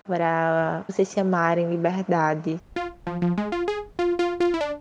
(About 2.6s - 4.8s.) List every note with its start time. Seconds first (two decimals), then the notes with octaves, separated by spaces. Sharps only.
2.76 F4
3.07 F3
3.22 F3
3.38 G#3
3.52 F4
3.68 G#4
3.99 F4
4.19 F4
4.40 F4
4.54 E4
4.61 D4